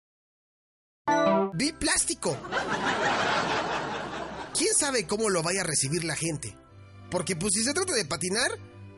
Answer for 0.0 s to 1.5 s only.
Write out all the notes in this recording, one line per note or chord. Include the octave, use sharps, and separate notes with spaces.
E3 D4 E4 B6
G3